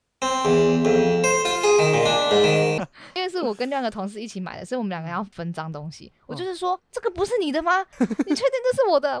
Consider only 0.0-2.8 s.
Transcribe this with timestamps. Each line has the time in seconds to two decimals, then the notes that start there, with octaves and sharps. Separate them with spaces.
0.22 C4
0.45 E2
0.85 F2
1.24 C5
1.45 F4
1.64 G#4
1.79 D#3
1.94 A#2
2.06 D4
2.31 G#2
2.44 D#3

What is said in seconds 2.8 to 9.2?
因为是我跟另外一个同事一起买的，所以我们两个要分赃东西。我就是说，这个不是你的吗？你确定这是我的？